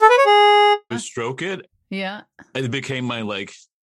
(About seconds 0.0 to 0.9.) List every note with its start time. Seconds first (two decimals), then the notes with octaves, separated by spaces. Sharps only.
0.02 A4
0.10 B4
0.18 C#5
0.26 G#4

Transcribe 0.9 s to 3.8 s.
would stroke it. Yeah. It became my like